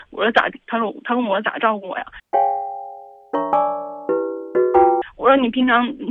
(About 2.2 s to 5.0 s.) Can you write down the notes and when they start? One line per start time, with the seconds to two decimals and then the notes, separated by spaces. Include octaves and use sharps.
2.33 G#4 C#5 F5 G5 G#5
3.33 D4 A#4 C#5 E5 A#5 C#6
3.53 D5 G#5 A5 C#6 D6 E6
4.09 E4 G4 B4
4.55 F#4 G#4 B4 D#5
4.74 F4 F#4 B4 G5 A#5 D6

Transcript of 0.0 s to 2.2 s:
我说咋？他说他问我咋照顾我呀？